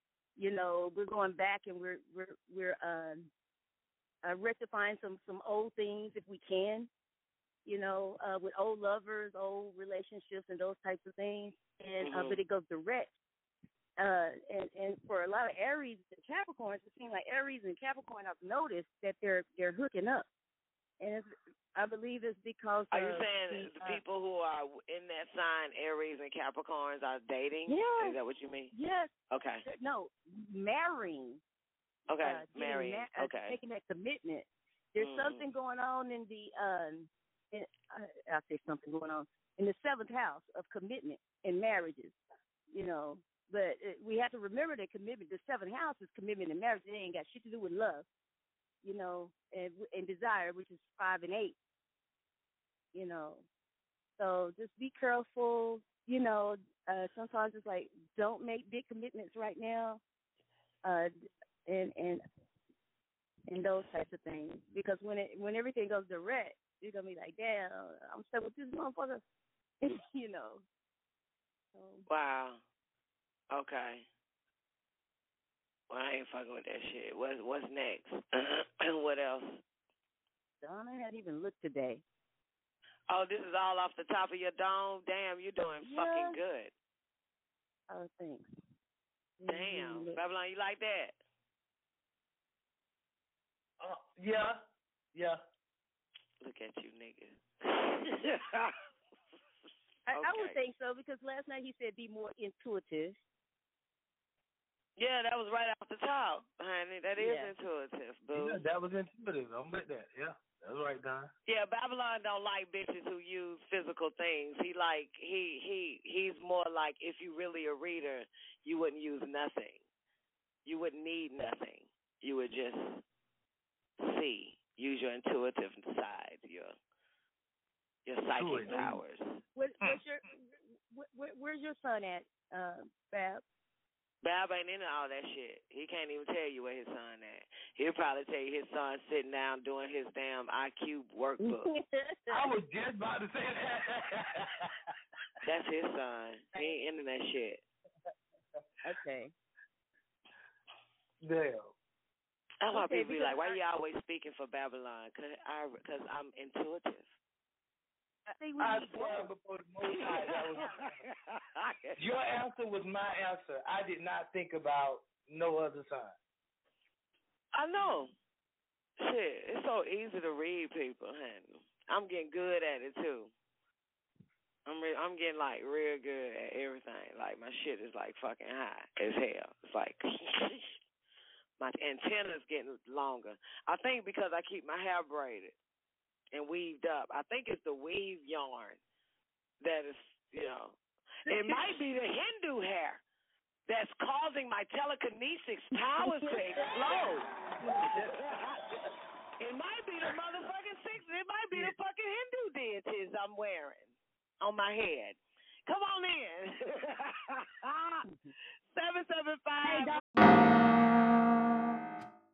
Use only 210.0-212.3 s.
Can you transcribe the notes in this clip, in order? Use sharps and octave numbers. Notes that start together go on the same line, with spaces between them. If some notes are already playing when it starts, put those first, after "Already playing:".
A1 G#2 A#3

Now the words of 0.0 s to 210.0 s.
You know, we're going back and we're we're we're um, uh, rectifying some some old things if we can. You know, uh, with old lovers, old relationships, and those types of things. And uh, Mhm. but it goes direct. Uh, and and for a lot of Aries and Capricorns, it seems like Aries and Capricorn have noticed that they're they're hooking up, and it's, I believe it's because Are you saying the, uh, people who are in that sign, Aries and Capricorns, are dating? Yeah. Is that what you mean? Yes, Okay. no, marrying. Okay. uh, Marrying. ma- uh, okay. taking that commitment. There's Mhm. something going on in the um, in, uh, I'll say something going on in the seventh house of commitment and marriages. You know, but it, we have to remember that commitment. The seventh house is commitment and marriage. It ain't got shit to do with love. You know, and and desire, which is five and eight. You know, so just be careful. You know, uh, sometimes it's like don't make big commitments right now. Uh, and and and those types of things. Because when it when everything goes direct, you're gonna be like, damn, I'm stuck with this motherfucker. you know. So Wow. Okay. Well, I ain't fucking with that shit. What's what's next? what else? Donna hadn't even looked today. Oh, this is all off the top of your dome. Damn, you're doing Yeah. fucking good. Oh, thanks. Damn, Mhm. Babylon, you like that? Uh, yeah, yeah. Look at you, nigga. I, I would think so because last night he said be more intuitive. yeah, that was right off the top, honey. That is Yeah. intuitive, boo. yeah. That was intuitive. I'm with that. Yeah, that's right, Don. Yeah, Babylon don't like bitches who use physical things. He like he he he's more like if you really a reader, you wouldn't use nothing. You wouldn't need nothing. You would just see. Use your intuitive side, your your psychic powers. What, what's your wh- wh- where's your son at, uh, Bab? Bab ain't into all that shit. He can't even tell you where his son at. He'll probably tell you his son sitting down doing his damn IQ workbook. I was just about to say that. That's his son. He ain't into that shit. okay. Damn. That's why Okay, people be like, "Why I- you always speaking for Babylon?" Cause I, cause I'm intuitive. Uh, I we I swear both. before the Most High, that was your answer was my answer. I did not think about no other sign. I know. Shit, it's so easy to read people, honey. I'm getting good at it too. I'm re- I'm getting like real good at everything. Like my shit is like fucking high as hell. It's like my antenna's getting longer. I think because I keep my hair braided and weaved up. I think it's the weave yarn that is, you know, it might be the Hindu hair that's causing my telekinesis powers to explode. it might be the motherfucking six. It might be the fucking Hindu deities I'm wearing on my head. Come on in. Seven seven five Hey, Don.